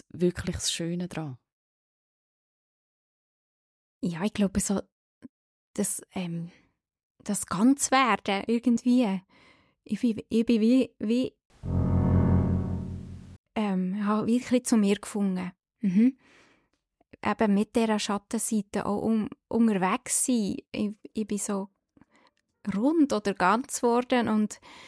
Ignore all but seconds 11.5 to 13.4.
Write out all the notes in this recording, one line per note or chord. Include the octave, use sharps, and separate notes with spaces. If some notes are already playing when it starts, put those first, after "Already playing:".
F1 F#2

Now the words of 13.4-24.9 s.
ähm, habe wirklich zu mir gefunden. Mhm. Eben mit dieser Schattenseite auch um, unterwegs sein. Ich, ich bin so rund oder ganz geworden und